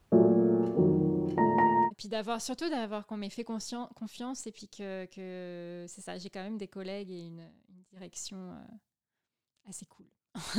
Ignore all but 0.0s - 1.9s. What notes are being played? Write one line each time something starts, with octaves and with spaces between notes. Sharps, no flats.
A#2 F#3 A3
F2 D#3 F#3
A#2 A3 A#5
A#5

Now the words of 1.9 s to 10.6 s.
Et puis d'avoir, surtout d'avoir qu'on m'ait fait confiance et puis que, que c'est ça, j'ai quand même des collègues et une, direction euh, assez cool.